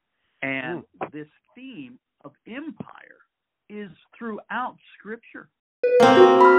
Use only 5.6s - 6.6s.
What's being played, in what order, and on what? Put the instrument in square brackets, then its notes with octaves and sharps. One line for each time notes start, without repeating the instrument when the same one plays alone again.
[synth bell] B4
[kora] A#3 C4
[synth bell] F#4
[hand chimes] B5 F6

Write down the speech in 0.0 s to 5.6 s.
And hmm. this theme of empire is throughout Scripture.